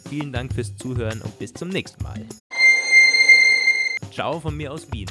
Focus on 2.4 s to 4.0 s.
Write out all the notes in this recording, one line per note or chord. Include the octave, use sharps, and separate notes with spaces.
C7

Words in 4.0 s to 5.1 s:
Ciao von mir aus Wien.